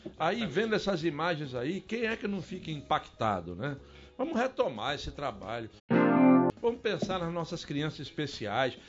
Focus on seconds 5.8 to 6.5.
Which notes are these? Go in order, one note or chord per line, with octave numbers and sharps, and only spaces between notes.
C3 F3 A#3 D4
C4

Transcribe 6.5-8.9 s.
Vamos pensar nas nossas crianças especiais.